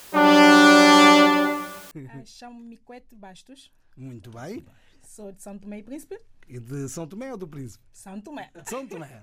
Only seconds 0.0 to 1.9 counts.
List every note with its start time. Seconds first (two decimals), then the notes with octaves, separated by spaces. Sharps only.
0.14 F#3 G3 D4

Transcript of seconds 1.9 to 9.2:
Ah, Chamo-me Quete Bastos, Muito bem. sou de São Tomé e Príncipe. E de São Tomé ou do Príncipe? São Tomé, São Tomé.